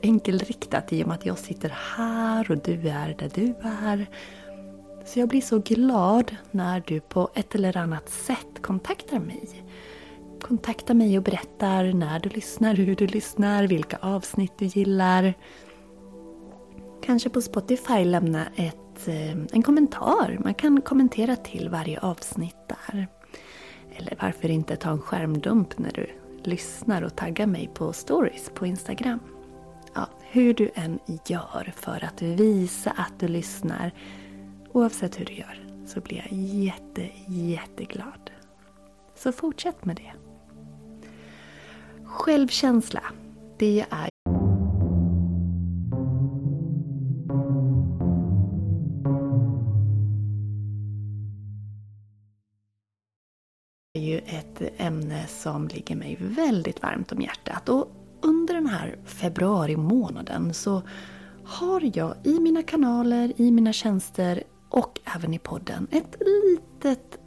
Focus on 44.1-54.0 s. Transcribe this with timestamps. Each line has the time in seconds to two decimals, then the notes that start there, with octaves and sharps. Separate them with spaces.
44.26 F2
44.35 G2
44.60 E2
44.81 E2
44.86 F2
45.83 A#2
45.92 C3
46.18 C#3
46.44 E3
46.70 C#3
46.89 C3
47.09 E3
47.19 C3
47.30 C#3
47.49 C3
47.75 F2
48.01 F2
48.22 G#2
48.27 G2
48.54 E3
48.80 C#3
49.05 C#3
49.31 A#2
49.51 G2
49.58 G#2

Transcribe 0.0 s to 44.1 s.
enkelriktat i och med att jag sitter här och du är där du är. Så jag blir så glad när du på ett eller annat sätt kontaktar mig. Kontakta mig och berättar när du lyssnar, hur du lyssnar, vilka avsnitt du gillar. Kanske på Spotify lämna ett, Eh, en kommentar. Man kan kommentera till varje avsnitt där. Eller varför inte ta en skärmdump när du lyssnar och tagga mig på stories på Instagram. Ja, hur du än gör för att visa att du lyssnar, oavsett hur du gör, så blir jag jätte, jätteglad. Så fortsätt med det. Självkänsla. Det är